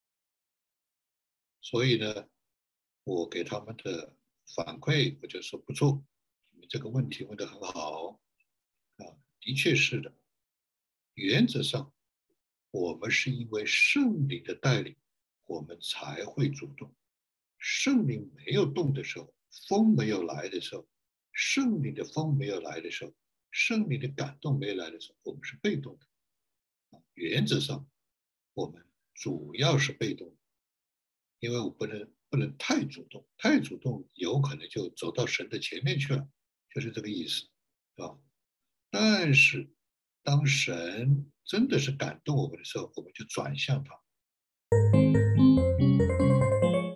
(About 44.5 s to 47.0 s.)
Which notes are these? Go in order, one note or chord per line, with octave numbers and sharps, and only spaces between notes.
G#2 A#4
D#3 G#3 C4 C5
G#2 A#4
D#3 G#3 C4
F2 C5
C3 G3 C#4
F2 A#4
C5
C3 G3 C#4 C5
C5
G#2 C5
C5
F3 G#3 C5
C#5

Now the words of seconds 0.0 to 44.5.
所以呢，我给他们的反馈，我就说不错，你们这个问题问得很好啊，的确是的。原则上，我们是因为圣灵的带领，我们才会主动。圣灵没有动的时候，风没有来的时候，圣灵的风没有来的时候，圣灵的感动没有来的时候，我们是被动的。原则上，我们主要是被动，因为我不能不能太主动，太主动有可能就走到神的前面去了，就是这个意思，是吧？但是，当神真的是感动我们的时候，我们就转向他。